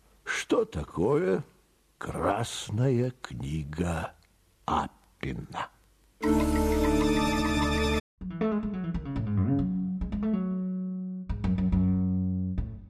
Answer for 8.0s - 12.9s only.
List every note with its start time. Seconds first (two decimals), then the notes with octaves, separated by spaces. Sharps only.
8.21 F#3
8.30 E3
8.41 A3
8.51 G#3
8.63 G#3
8.73 F#3
8.84 E3
8.94 D#3
9.05 C#3
9.16 A2
9.26 G#2
9.37 F#2
9.48 C#3
9.59 F#3
10.01 G#3
10.12 G#3
10.22 A3
10.33 F#3
11.29 G#2
11.44 F#2
11.58 F#2
11.72 F#2
12.58 A2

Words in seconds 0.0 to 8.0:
что такое Красная книга Аппина?